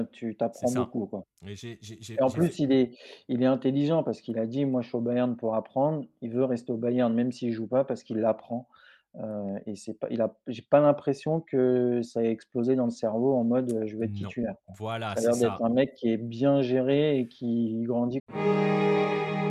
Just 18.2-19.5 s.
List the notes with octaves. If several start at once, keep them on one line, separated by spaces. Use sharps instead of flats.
D#3 G3 G#4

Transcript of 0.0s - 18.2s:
heu, tu t'apprends beaucoup, quoi. Et en fait. plus, il est il est intelligent parce qu'il a dit: «Moi, je suis au Bayern pour apprendre». Il veut rester au Bayern même s'il joue pas parce qu'il apprend, heu et c'est pas il a j'ai pas l'impression que ça ait explosé dans le cerveau en mode, heu: «Je veux être titulaire». Voilà, Ça a c'est l'air d'être un mec qui est bien géré et qui grandit